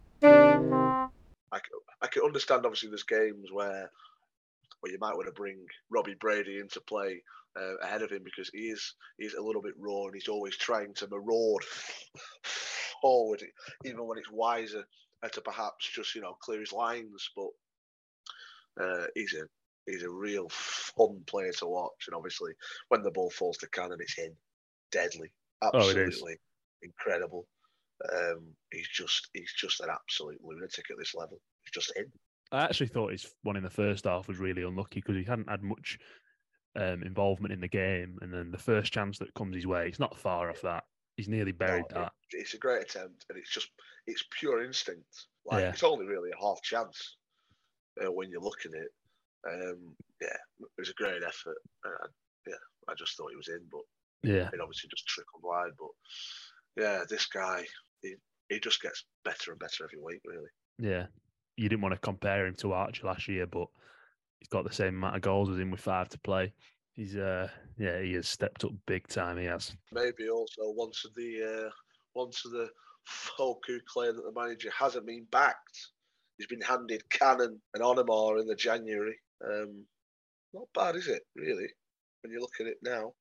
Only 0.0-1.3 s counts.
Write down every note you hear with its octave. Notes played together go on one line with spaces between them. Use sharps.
C3 D#3 D4
C4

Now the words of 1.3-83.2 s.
I, I can understand obviously there's games where where you might want to bring Robbie Brady into play uh, ahead of him because he is he's a little bit raw and he's always trying to maraud forward, even when it's wiser to perhaps just you know clear his lines. But uh, he's a he's a real fun player to watch, and obviously when the ball falls to Cannon, it's in, deadly, Oh, absolutely incredible. Um, he's just he's just an absolute lunatic at this level. He's just in. I actually thought his one in the first half was really unlucky because he hadn't had much um, involvement in the game, and then the first chance that comes his way, he's not far off that. He's nearly buried No, that. it- it's a great attempt, and it's just it's pure instinct. Like Yeah. it's only really a half chance uh, when you look at it. Um, yeah, it was a great effort. Uh, yeah, I just thought he was in, but Yeah, it obviously just trickled wide. But yeah, this guy, he, he just gets better and better every week, really. yeah. You didn't want to compare him to Archie last year, but he's got the same amount of goals as him with five to play. He's uh, yeah, he has stepped up big time. He has. Maybe also once of the uh, once of the folk who claim that the manager hasn't been backed. He's been handed Cannon and Onomah in the January. Um, not bad, is it? Really, when you look at it now.